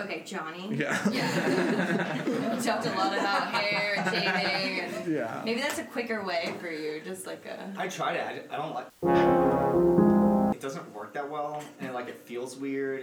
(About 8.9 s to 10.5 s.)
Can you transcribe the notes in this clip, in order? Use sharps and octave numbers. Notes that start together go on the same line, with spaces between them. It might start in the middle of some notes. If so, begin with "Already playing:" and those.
C#2 C#3 F3
C4
C#2 C#3
C4
C2 C3 F3
G#3
C4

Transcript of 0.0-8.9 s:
Okay, Johnny. Yeah. Yeah. We talked a lot about hair and shaving and Yeah. maybe that's a quicker way for you, just like a I tried it. I, I don't like.